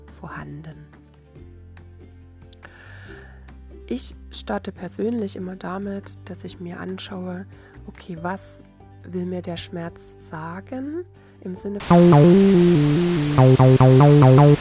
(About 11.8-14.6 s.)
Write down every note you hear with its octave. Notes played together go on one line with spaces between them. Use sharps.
F3
D3
F3
G3
F3
D3
F3
D3
C3
C3
C3
D3
C3
D3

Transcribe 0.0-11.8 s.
vorhanden. Ich starte persönlich immer damit, dass ich mir anschaue, okay, was will mir der Schmerz sagen? Im Sinne